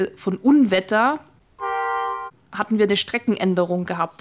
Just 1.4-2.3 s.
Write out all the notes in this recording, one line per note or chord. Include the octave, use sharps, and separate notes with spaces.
G4 A#4 C6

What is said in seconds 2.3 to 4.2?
hatten wir eine Streckenänderung gehabt.